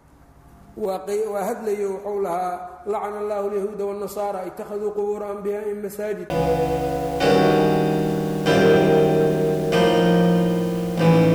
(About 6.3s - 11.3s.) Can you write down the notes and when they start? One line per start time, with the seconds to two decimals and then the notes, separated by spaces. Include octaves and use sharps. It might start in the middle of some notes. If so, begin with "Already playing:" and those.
Already playing: C#2 C#3 E3 G#3 B3
7.20 G2 D#3 G#3 C#4 F#4
8.46 F#2 D#3 G3 C4 F4
9.72 A2 F3 A#3 D#4
10.98 A1 G#2 E3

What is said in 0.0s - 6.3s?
Waa hadlayo wuxuu lahaa lacana allahu alyahuuda waاnnasaara ittakhaduu qubuura anbiyaa'in masaajid.